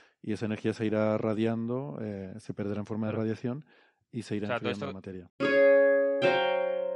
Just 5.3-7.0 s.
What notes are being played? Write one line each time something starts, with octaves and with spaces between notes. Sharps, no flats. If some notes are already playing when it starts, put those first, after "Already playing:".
C#4 G#4 C#5
F#3 C5 F5 G5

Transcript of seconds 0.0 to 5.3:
y esa energía se irá radiando, eh, se perderá en forma de radiación y se irá O sea, todo enfriando la esto materia.